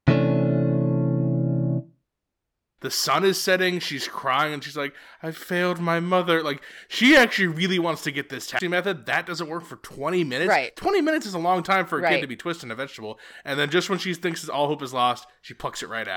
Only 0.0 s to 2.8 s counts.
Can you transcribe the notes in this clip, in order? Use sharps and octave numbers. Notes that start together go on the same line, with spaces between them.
C3 E3 G3 A3 C#4 D4